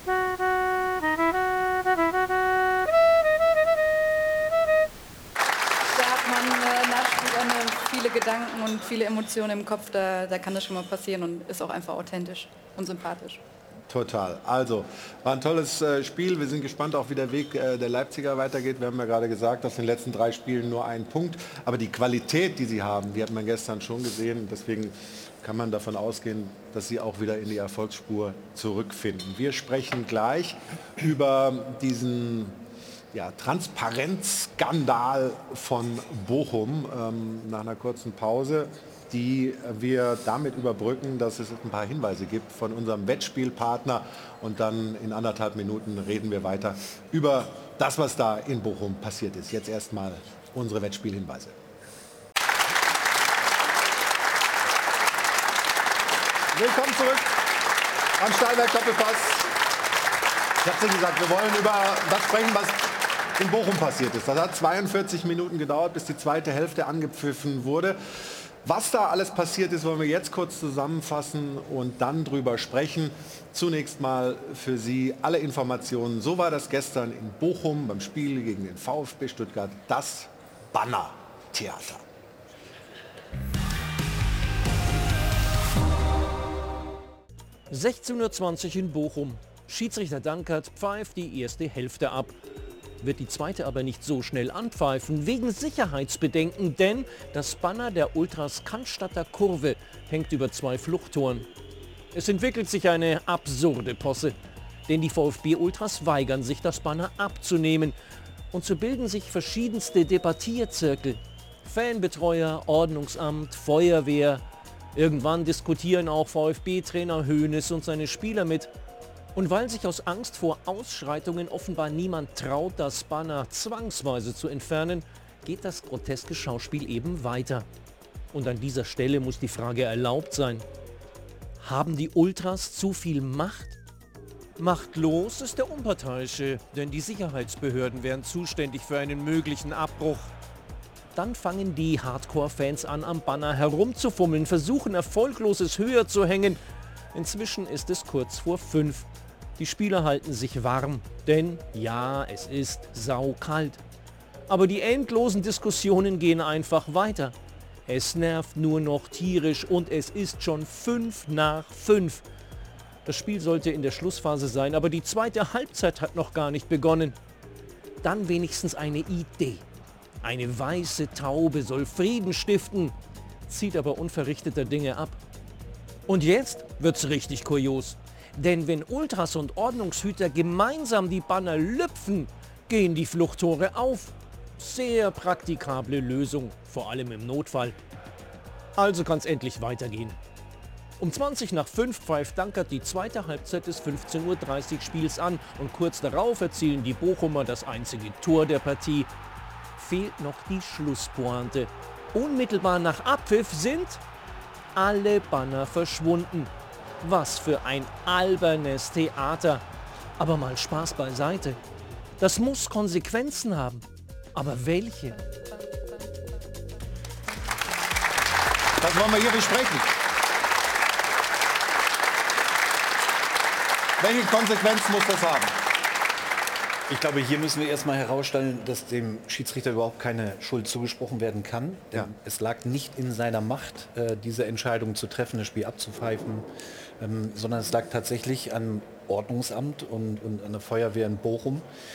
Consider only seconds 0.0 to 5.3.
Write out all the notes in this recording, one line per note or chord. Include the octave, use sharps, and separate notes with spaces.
F#4
F#4
D#4
E4
F#4
F#4
E4
F#4
F#4
D#5
E5
D#5
E5
D#5
E5
D#5
E5
D#5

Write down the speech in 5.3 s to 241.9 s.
da hat man äh, nach Spielende viele Gedanken und viele Emotionen im Kopf. Da, da kann das schon mal passieren und ist auch einfach authentisch und sympathisch. Total. Also, war ein tolles äh, Spiel. Wir sind gespannt auch, wie der Weg äh, der Leipziger weitergeht. Wir haben ja gerade gesagt, dass in den letzten drei Spielen nur ein Punkt. Aber die Qualität, die sie haben, die hat man gestern schon gesehen. Deswegen kann man davon ausgehen, dass sie auch wieder in die Erfolgsspur zurückfinden. Wir sprechen gleich über diesen ja, Transparenzskandal von Bochum ähm, nach einer kurzen Pause, die wir damit überbrücken, dass es ein paar Hinweise gibt von unserem Wettspielpartner und dann in anderthalb Minuten reden wir weiter über das, was da in Bochum passiert ist. Jetzt erstmal unsere Wettspielhinweise. Willkommen zurück am Steinberg Doppelpass. Ich habe ja gesagt, wir wollen über das sprechen, was in Bochum passiert ist. Das hat 42 Minuten gedauert, bis die zweite Hälfte angepfiffen wurde. Was da alles passiert ist, wollen wir jetzt kurz zusammenfassen und dann drüber sprechen. Zunächst mal für Sie alle Informationen. So war das gestern in Bochum beim Spiel gegen den VfB Stuttgart. Das Banner-Theater. Uhr 16.20 in Bochum. Schiedsrichter Dankert pfeift die erste Hälfte ab wird die zweite aber nicht so schnell anpfeifen, wegen Sicherheitsbedenken, denn das Banner der Ultras Cannstatter Kurve hängt über zwei Fluchttoren. Es entwickelt sich eine absurde Posse, denn die VfB-Ultras weigern sich, das Banner abzunehmen. Und so bilden sich verschiedenste Debattierzirkel. Fanbetreuer, Ordnungsamt, Feuerwehr. Irgendwann diskutieren auch VfB-Trainer Hoeneß und seine Spieler mit. Und weil sich aus Angst vor Ausschreitungen offenbar niemand traut, das Banner zwangsweise zu entfernen, geht das groteske Schauspiel eben weiter. Und an dieser Stelle muss die Frage erlaubt sein. Haben die Ultras zu viel Macht? Machtlos ist der Unparteiische, denn die Sicherheitsbehörden wären zuständig für einen möglichen Abbruch. Dann fangen die Hardcore-Fans an, am Banner herumzufummeln, versuchen erfolgloses höher zu hängen. Inzwischen ist es kurz vor fünf. Die Spieler halten sich warm, denn ja, es ist saukalt. Aber die endlosen Diskussionen gehen einfach weiter. Es nervt nur noch tierisch und es ist schon fünf nach fünf. Das Spiel sollte in der Schlussphase sein, aber die zweite Halbzeit hat noch gar nicht begonnen. Dann wenigstens eine Idee. Eine weiße Taube soll Frieden stiften, zieht aber unverrichteter Dinge ab. Und jetzt wird's richtig kurios. Denn wenn Ultras und Ordnungshüter gemeinsam die Banner lüpfen, gehen die Fluchttore auf. Sehr praktikable Lösung, vor allem im Notfall. Also kann es endlich weitergehen. Um 20 nach 5 pfeift Dankert die zweite Halbzeit des 15.30 Uhr Spiels an und kurz darauf erzielen die Bochumer das einzige Tor der Partie. Fehlt noch die Schlusspointe. Unmittelbar nach Abpfiff sind alle Banner verschwunden. Was für ein albernes Theater. Aber mal Spaß beiseite. Das muss Konsequenzen haben. Aber welche? Das wollen wir hier besprechen. Welche Konsequenzen muss das haben? Ich glaube, hier müssen wir erstmal herausstellen, dass dem Schiedsrichter überhaupt keine Schuld zugesprochen werden kann. Ja. Es lag nicht in seiner Macht, äh, diese Entscheidung zu treffen, das Spiel abzupfeifen, ähm, sondern es lag tatsächlich am Ordnungsamt und, und an der Feuerwehr in Bochum,